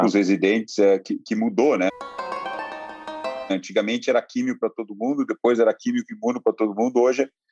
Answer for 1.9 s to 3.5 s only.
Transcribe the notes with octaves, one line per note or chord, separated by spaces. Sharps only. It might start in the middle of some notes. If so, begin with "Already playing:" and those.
Already playing: B4
C#4
F#3 C5
F#3 C#5
G5
D#4
A5
D#4
D#4
D#4
C4 E5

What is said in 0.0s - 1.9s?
com os residentes é, que, que, mudou, né?